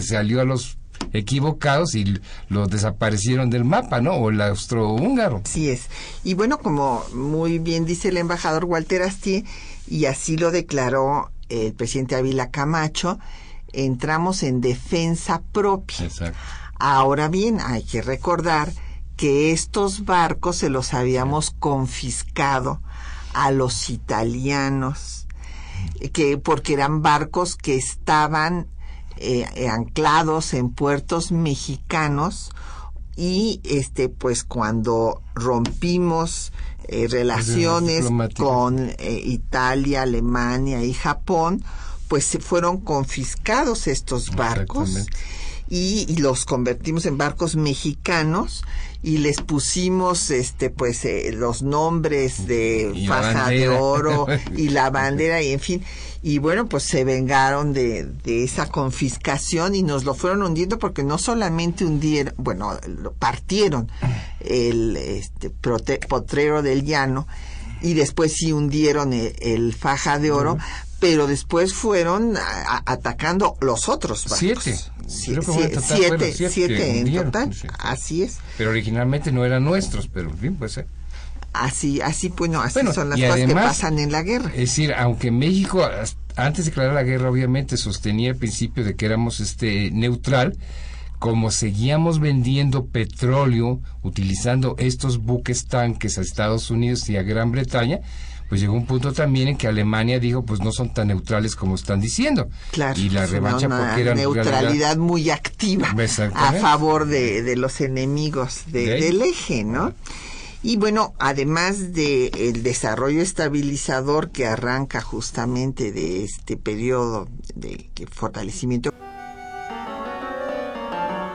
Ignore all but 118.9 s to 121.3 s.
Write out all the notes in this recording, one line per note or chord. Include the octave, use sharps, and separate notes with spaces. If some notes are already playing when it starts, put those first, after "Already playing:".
Already playing: B3
G4
F#5
F#5
G4
A#3 A4
A3 C#4
B3 F#4
C4 C#4
D5
B3
C#4
A#3 C#4
F3 D5
F#3 A4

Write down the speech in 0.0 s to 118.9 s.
salió a los equivocados y los desaparecieron del mapa, ¿no? O el austrohúngaro. Así es. Y bueno, como muy bien dice el embajador Walter Astier, y así lo declaró el presidente Ávila Camacho, entramos en defensa propia. Exacto. Ahora bien, hay que recordar que estos barcos se los habíamos confiscado a los italianos, que porque eran barcos que estaban eh, anclados en puertos mexicanos y este pues cuando rompimos eh, relaciones con eh, Italia, Alemania y Japón, pues se fueron confiscados estos barcos y, los convertimos en barcos mexicanos y les pusimos este pues eh, los nombres de faja de oro y la bandera y en fin. Y bueno pues se vengaron de, de esa confiscación y nos lo fueron hundiendo porque no solamente hundieron bueno lo partieron el este potrero del llano y después sí hundieron el, faja de oro, pero después fueron atacando los otros barcos. Siete. siete, siete, en total. Así es. Pero originalmente no eran nuestros, pero bien, pues ser. Así, así, pues no, así son las cosas que pasan en la guerra. Es decir, aunque México, antes de declarar la guerra, obviamente sostenía el principio de que éramos este neutral, como seguíamos vendiendo petróleo utilizando estos buques tanques a Estados Unidos y a Gran Bretaña, pues llegó un punto también en que Alemania dijo, pues no son tan neutrales como están diciendo. Claro. Y la revancha porque era neutralidad muy activa a favor de, los enemigos del eje, ¿no? Y bueno, además de el desarrollo estabilizador que arranca justamente de este periodo de fortalecimiento